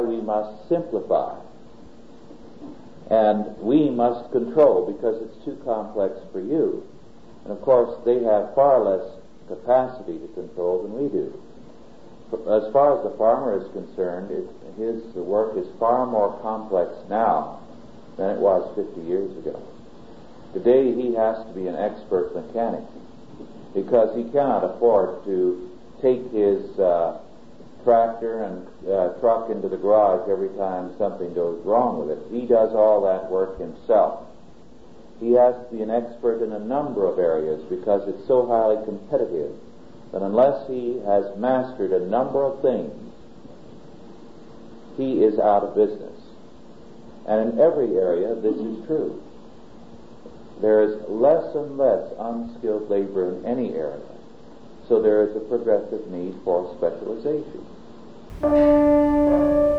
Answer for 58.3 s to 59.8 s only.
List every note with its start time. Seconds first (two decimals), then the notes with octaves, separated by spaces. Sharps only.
58.43 D4 D5
59.27 C#5
59.32 D5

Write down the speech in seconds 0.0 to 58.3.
we must simplify. And we must control because it's too complex for you. And of course, they have far less capacity to control than we do. As far as the farmer is concerned, it, his work is far more complex now than it was 50 years ago. Today he has to be an expert mechanic because he cannot afford to take his uh, tractor and uh, truck into the garage every time something goes wrong with it. He does all that work himself. He has to be an expert in a number of areas because it's so highly competitive that unless he has mastered a number of things, he is out of business. And in every area, this is true. There is less and less unskilled labor in any area. So there is a progressive need for specialization.